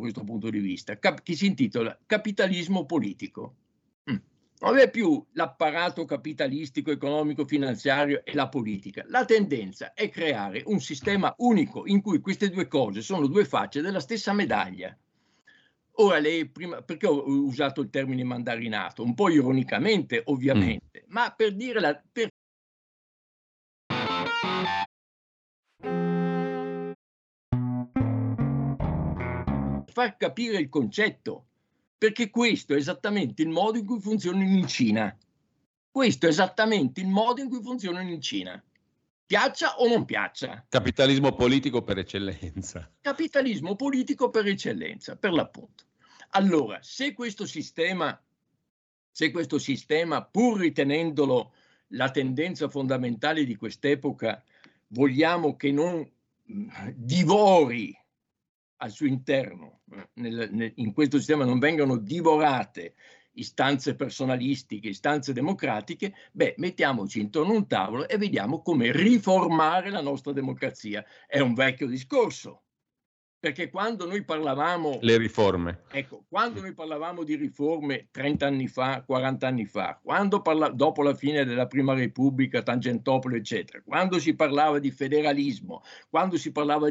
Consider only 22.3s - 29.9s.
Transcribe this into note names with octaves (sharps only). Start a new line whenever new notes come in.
A2 B3
C4 A4
A#4
F#3 G#4
G5 A5
F3 C4 G#4
B2
A2 C4
D2 C#3 A#3
F#1 D#2
F2 B2
C#2 C3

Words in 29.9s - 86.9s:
far capire il concetto perché questo è esattamente il modo in cui funzionano in Cina. Questo è esattamente il modo in cui funzionano in Cina. Piaccia o non piaccia. Capitalismo politico per eccellenza. Capitalismo politico per eccellenza, per l'appunto. Allora, se questo sistema, se questo sistema pur ritenendolo la tendenza fondamentale di quest'epoca, vogliamo che non divori al suo interno, eh, nel, nel, in questo sistema non vengano divorate istanze personalistiche, istanze democratiche, beh, mettiamoci intorno a un tavolo e vediamo come riformare la nostra democrazia. È un vecchio discorso, perché quando noi parlavamo... Le riforme. Ecco, quando noi parlavamo di riforme 30 anni fa, 40 anni fa, quando parla, dopo la fine della Prima Repubblica, Tangentopoli, eccetera, quando si parlava di federalismo, quando si parlava